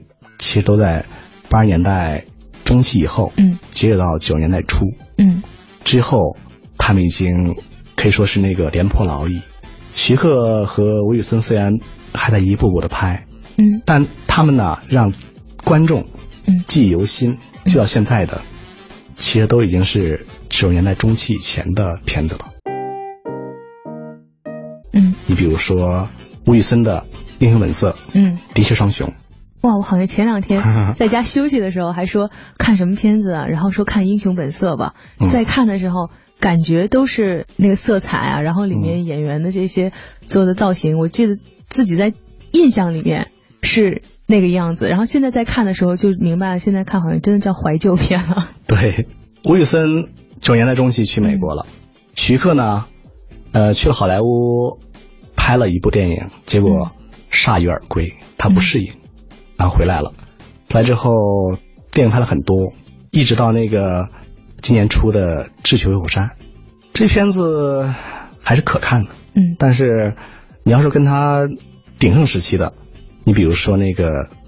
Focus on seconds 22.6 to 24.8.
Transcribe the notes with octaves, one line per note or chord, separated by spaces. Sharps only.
C3 G3 D#4 G4
C3 G3 D#4 A#4
D#3 A#3 D#4
D#3 A#3 D#4 D#5
D#5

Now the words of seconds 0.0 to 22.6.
其实都在八十年代中期以后，嗯。截止到九十年代初。嗯。之后，他们已经可以说是那个廉颇老矣。徐克和吴宇森虽然还在一步步的拍，嗯。但他们呢让观众嗯。记忆犹新，记到现在的，其实都已经是九十年代中期以前的片子了。